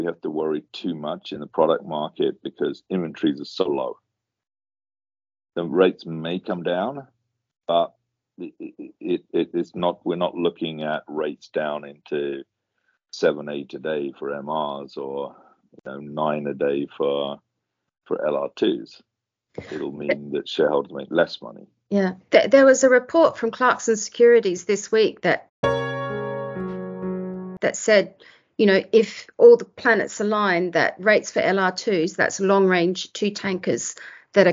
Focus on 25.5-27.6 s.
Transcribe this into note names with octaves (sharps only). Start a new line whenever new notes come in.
C3 A#4 C#5
G#3
F#3
F#3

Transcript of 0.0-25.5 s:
have to worry too much in the product market because inventories are so low. The rates may come down, but it, it, it's not we're not looking at rates down into seven eight a day for MRs or you know, nine a day for for LR2s. it'll mean that shareholders make less money. Yeah, there was a report from Clarkson Securities this week that